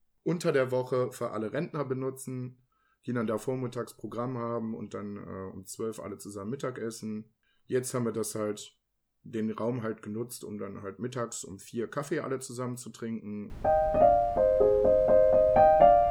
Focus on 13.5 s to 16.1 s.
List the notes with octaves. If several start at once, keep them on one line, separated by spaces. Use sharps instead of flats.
D#5 G5
D#5
D5 F5
C5 D#5
G#4 C5
C5 D#5
C5 D#5
C5 D#5
D#5 G5
D5 F5